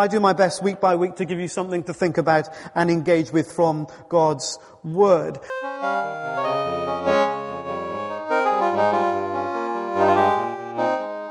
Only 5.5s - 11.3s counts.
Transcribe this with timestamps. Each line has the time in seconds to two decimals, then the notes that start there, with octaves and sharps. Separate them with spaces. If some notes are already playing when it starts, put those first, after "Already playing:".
Already playing: C5
5.62 C#4
5.82 G3 F5
6.03 D#3
6.23 C3
6.37 C#5
6.44 C#3 D#5
6.65 F2
6.86 C#4
7.06 G#3 C#5
7.27 C#3
7.47 F2
7.68 G3
7.89 G#2
8.09 D#4
8.30 C4 A#4
8.45 G#4
8.51 G3
8.60 F4
8.72 G#2
8.77 D#4
8.91 G3 F4
9.13 G2
9.33 C#4
9.54 A#3
9.74 G3
9.95 G2 D#4
10.07 F4
10.15 G#3 G4
10.36 A#2
10.57 A#2
10.77 C4 D#4
10.98 G#3